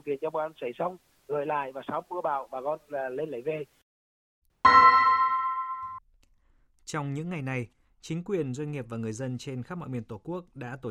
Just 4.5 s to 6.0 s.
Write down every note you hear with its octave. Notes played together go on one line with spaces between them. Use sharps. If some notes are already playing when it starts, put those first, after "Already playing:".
C6 E6 A#6 B6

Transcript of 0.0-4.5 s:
kiện cho bà con sấy xong gửi lại và sau mưa bão bà con là lên lấy về.